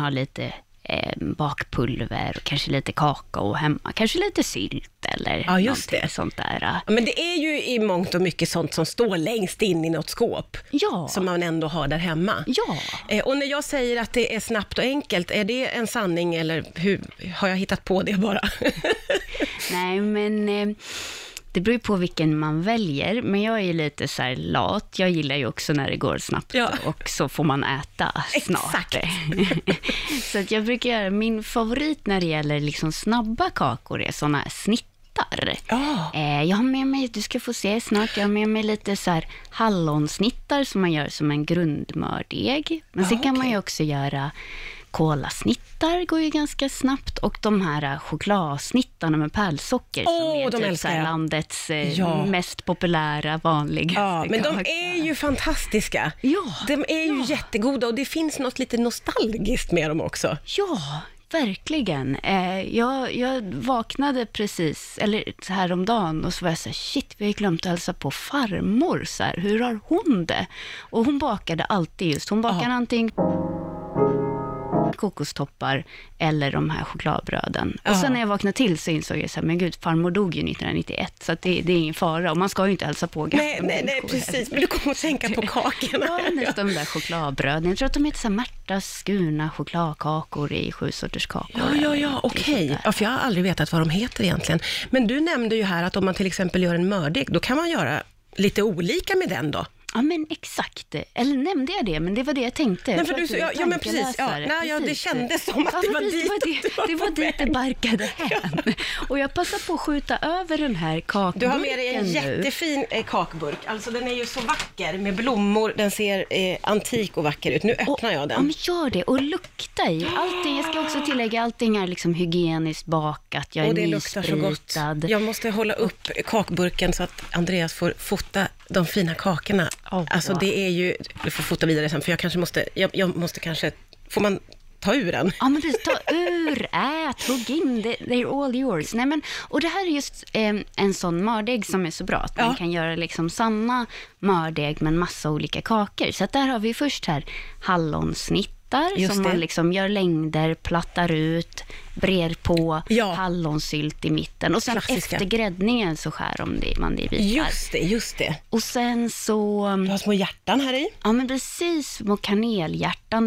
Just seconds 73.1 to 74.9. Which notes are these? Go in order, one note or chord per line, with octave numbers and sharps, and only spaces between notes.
F#2 E3 C4 D#4
C3 E3 G#3 C#4 G#4
C#3 E3 A3 D#4